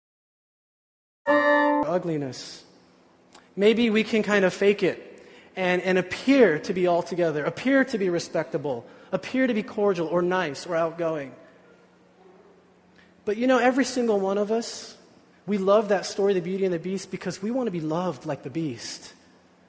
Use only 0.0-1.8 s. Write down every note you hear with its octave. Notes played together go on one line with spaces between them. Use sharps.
C4 D4 D5 A#5